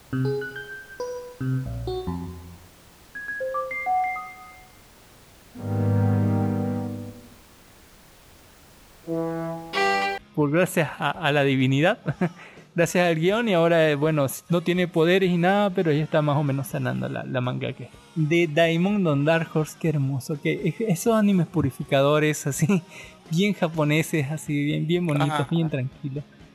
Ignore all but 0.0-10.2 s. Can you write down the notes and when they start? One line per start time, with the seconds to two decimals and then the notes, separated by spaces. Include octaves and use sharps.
0.13 C3
0.25 G#4
0.41 F#6
0.56 G6
1.00 B4
1.41 C3
1.66 A#1
1.87 F#4
2.07 F2
3.15 G#6
3.28 G#6
3.40 C5
3.54 D6
3.71 C7
3.86 F#5
4.04 C7
4.16 D#6
5.57 G#2 D#3 G3 A#3 B3
9.06 E3
9.73 G2 G4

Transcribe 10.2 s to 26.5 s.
por gracias a, a la divinidad, gracias al guion, y ahora, eh, bueno, no tiene poderes y nada, pero ya está más o menos sanando la, la manga que De Daimon Don Dark Horse, qué hermoso. Que es- esos animes purificadores, así, bien japoneses, así, bien, bien bonitos, bien tranquilos.